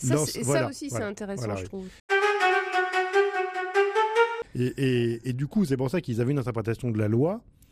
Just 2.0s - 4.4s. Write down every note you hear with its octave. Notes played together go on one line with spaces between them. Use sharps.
G4
G#4
F#4
G4
F#4
F#4
G4
F#4
F#4
G4
A4
A#4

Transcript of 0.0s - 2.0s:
Ça, ça aussi, c'est intéressant, je trouve.